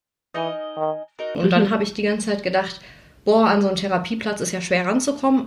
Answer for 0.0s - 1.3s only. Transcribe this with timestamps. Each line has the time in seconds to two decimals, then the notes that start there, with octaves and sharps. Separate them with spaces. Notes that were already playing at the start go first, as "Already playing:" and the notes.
0.34 E3 D#4 A#4 D#5 G#5
0.77 D#3
1.19 D#4 F#4 A#4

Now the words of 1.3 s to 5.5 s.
Und mhm. dann habe ich die ganze Zeit gedacht, boah, an so einen Therapieplatz ist ja schwer ranzukommen.